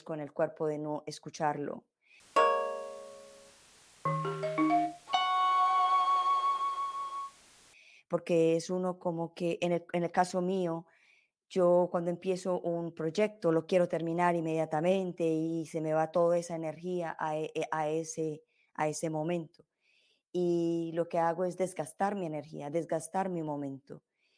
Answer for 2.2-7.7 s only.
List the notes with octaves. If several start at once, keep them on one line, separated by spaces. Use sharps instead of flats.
G#3 A#3 C#5
D#3
G4
D#5
D#4
F5
F#5 C#6